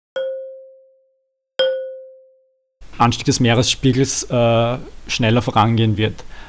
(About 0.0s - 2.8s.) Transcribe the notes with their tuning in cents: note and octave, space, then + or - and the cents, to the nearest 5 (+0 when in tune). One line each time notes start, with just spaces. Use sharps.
C5 +20
C5 +0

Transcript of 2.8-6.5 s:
Anstieg des Meeresspiegels äh, schneller vorangehen wird.